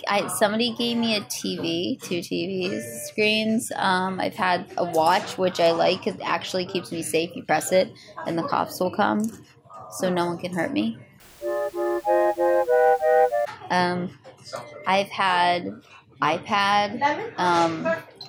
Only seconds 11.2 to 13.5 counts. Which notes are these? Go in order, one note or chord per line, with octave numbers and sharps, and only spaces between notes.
F4 G#4 D5
F4 G#4 D5
F4 C5 D#5 G#5
F4 C5 D#5 G#5
B4 D#5 G5
B4 D#5 G5
D5 F5